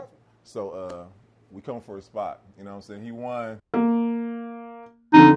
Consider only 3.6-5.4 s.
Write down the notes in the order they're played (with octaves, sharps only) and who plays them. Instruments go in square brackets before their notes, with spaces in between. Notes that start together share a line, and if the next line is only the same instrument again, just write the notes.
[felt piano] A#3
[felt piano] F2 D3 [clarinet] D#4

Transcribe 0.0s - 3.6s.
To. So uh, we come for a spot. You know what I'm saying? He won.